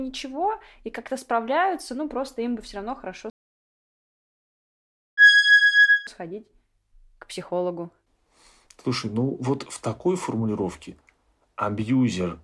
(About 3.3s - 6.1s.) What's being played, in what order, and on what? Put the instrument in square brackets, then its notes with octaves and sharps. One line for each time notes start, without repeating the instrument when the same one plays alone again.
[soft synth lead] G#6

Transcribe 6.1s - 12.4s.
сходить к психологу? Слушай, ну вот в такой формулировке абьюзер,